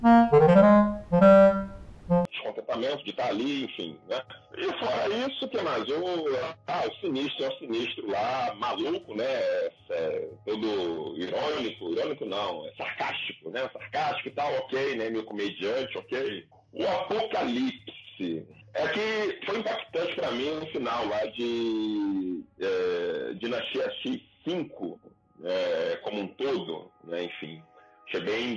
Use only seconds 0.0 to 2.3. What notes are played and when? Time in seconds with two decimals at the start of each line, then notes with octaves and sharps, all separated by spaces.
0.04 A#3
0.33 D3
0.40 D#3
0.48 F3
0.55 G3
0.62 G#3
1.13 F3
1.21 G3
2.10 F3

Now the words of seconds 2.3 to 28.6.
descontentamento de estar ali, enfim, né? E fora isso, que mais? O, ah, o sinistro, é o sinistro lá, maluco, né? É, todo irônico, irônico não, é sarcástico, né? Sarcástico e tal, ok, né? Meu comediante, ok. O apocalipse é que foi impactante para mim no final lá de é, Dinastia X5, é, como um todo, né, enfim. Achei bem